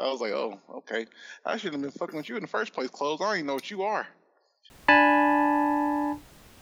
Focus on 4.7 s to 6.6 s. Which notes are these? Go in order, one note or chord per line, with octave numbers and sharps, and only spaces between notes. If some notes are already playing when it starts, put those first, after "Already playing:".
D4 G#5 A5 B5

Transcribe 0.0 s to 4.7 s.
I was like, oh, okay. I shouldn't have been fucking with you in the first place, cloves. I don't even know what you are.